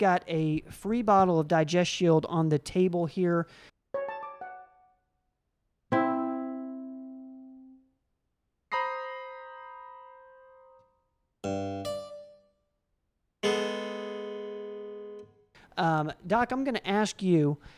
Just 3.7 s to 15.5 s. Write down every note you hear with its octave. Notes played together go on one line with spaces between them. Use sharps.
C#5
A5
D6
F#5
C4 E4
C5 A#5 B5 D#6 A#6 C7
G2
D5
G#3 B3 G#4 A4